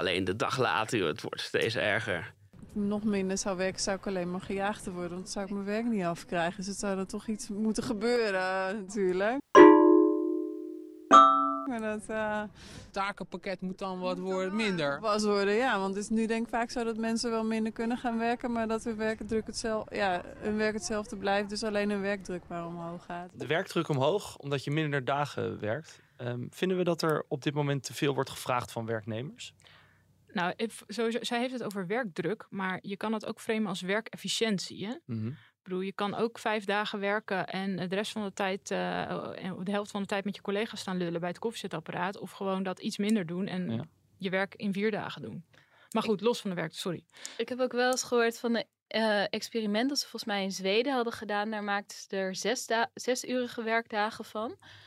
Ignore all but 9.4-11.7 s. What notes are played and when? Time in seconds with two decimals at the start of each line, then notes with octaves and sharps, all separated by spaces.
9.55 D#4 F4 G#4 D5 C6
11.11 C#4 E5 D6 E6